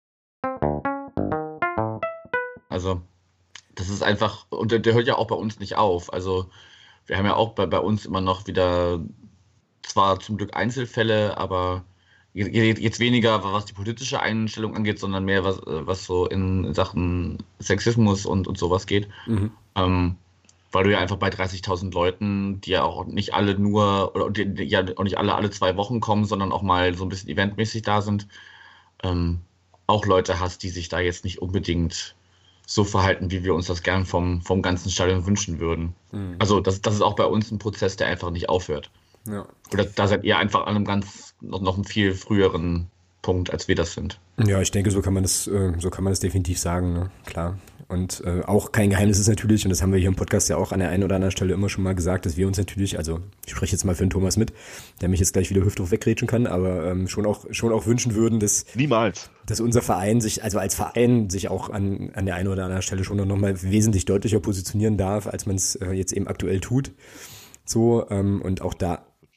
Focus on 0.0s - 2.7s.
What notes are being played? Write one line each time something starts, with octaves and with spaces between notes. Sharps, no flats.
C4
D2
C#4
G1
D#3
F4
A2
E5
B4